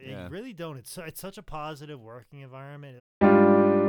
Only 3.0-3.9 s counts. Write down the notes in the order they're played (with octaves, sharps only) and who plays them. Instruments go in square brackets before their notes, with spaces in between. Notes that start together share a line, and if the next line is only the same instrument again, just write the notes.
[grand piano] G#2 G3 D4 F4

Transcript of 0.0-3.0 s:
Yeah. You really don't. It's it's such a positive working environment.